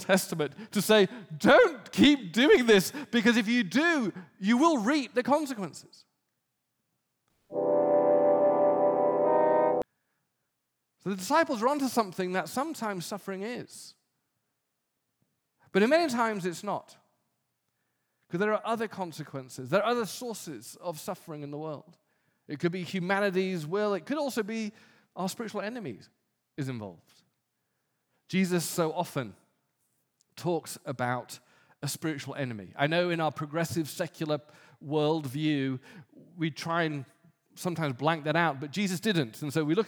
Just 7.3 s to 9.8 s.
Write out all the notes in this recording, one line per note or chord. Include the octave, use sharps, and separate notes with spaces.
E2 C3 E3 G3 B3 D4
D#4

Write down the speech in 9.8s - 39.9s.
So the disciples are onto something that sometimes suffering is. But in many times it's not. Because there are other consequences, there are other sources of suffering in the world. It could be humanity's will, it could also be our spiritual enemies is involved. Jesus so often talks about a spiritual enemy. I know in our progressive secular worldview, we try and sometimes blank that out, but Jesus didn't. And so we look